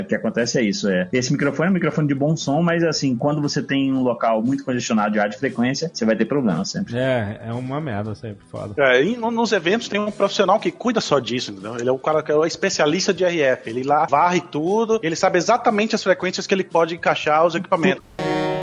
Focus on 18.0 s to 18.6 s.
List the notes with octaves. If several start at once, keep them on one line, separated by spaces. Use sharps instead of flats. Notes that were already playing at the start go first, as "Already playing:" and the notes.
D#3 F#3